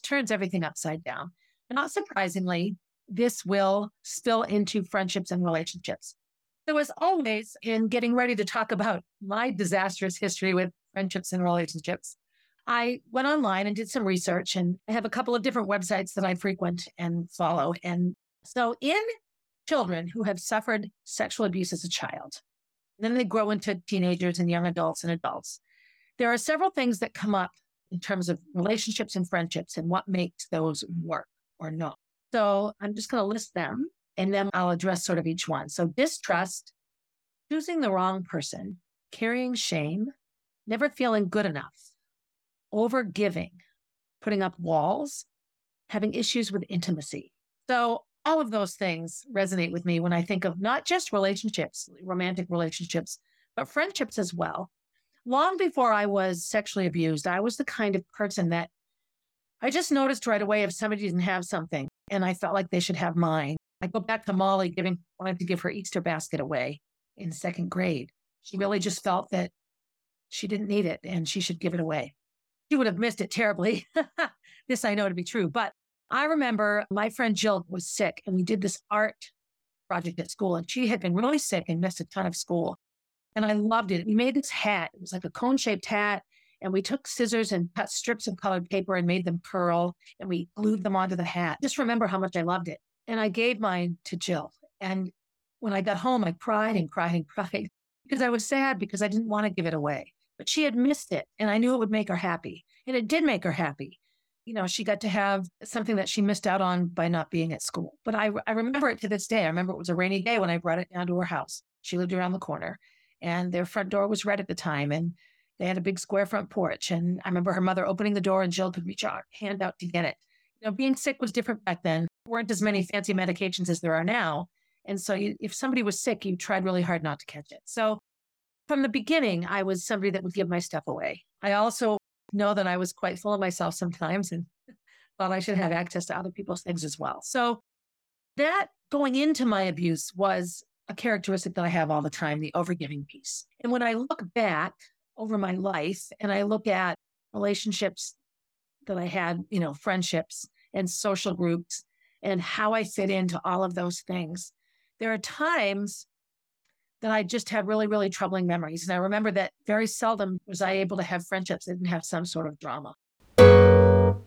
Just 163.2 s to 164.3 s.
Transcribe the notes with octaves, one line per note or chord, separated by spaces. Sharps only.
F#2 A#3 G#4 B4 C#5